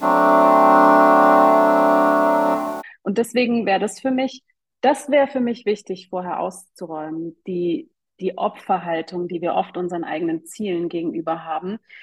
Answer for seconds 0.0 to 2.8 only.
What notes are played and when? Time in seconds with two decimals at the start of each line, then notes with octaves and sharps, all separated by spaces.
0.01 F#3 A3 C4 D4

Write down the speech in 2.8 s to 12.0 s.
Und deswegen wäre das für mich, das wäre für mich wichtig, vorher auszuräumen. Die, die Opferhaltung, die wir oft unseren eigenen Zielen gegenüber haben.